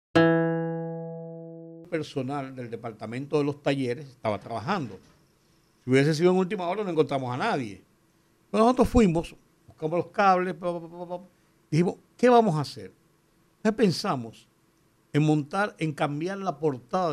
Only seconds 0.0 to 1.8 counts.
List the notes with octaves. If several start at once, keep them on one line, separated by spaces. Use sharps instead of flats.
E3